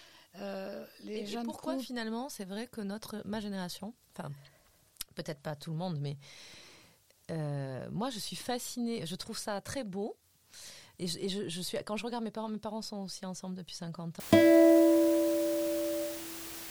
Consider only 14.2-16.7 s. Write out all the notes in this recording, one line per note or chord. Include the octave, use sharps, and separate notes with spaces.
E4 D5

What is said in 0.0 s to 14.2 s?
Euh, les et, pourquoi finalement c'est vrai que notre ma génération, enfin peut-être pas tout le monde mais euh, moi je suis fascinée, je trouve ça très beau et, je, suis, quand je regarde mes parents, mes parents sont aussi ensemble depuis 50